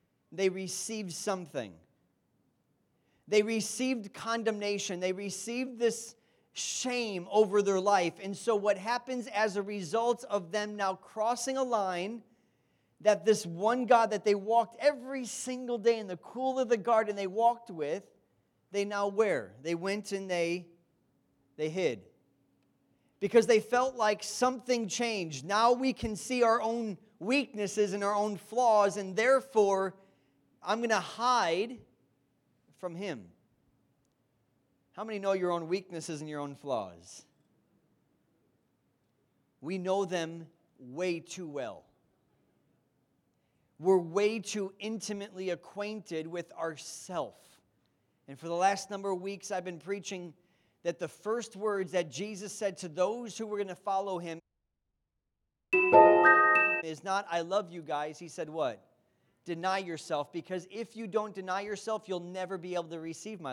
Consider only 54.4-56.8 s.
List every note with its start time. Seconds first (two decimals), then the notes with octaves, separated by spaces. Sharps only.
55.73 F#4 E7
55.92 F4 G#4 B4 C5 D#5 A5
56.24 D#6 G6 A#6
56.55 E7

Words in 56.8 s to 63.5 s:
is not, I love you guys. He said, What? Deny yourself, because if you don't deny yourself, you'll never be able to receive my